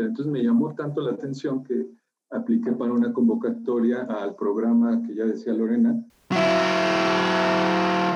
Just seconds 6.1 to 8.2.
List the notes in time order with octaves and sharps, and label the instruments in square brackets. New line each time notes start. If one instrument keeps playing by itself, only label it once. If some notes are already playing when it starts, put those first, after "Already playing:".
[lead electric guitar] F#3 E4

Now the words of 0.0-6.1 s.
Entonces me llamó tanto la atención que apliqué para una convocatoria al programa que ya decía Lorena